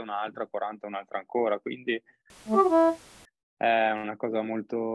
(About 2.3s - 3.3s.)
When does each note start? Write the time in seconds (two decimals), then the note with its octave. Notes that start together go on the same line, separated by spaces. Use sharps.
2.48 A3
2.55 G4
2.62 F#4
2.69 E4